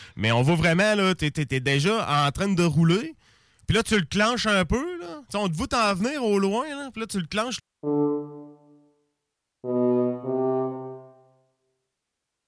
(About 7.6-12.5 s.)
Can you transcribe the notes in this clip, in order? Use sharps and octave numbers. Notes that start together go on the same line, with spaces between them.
D3
B2
C3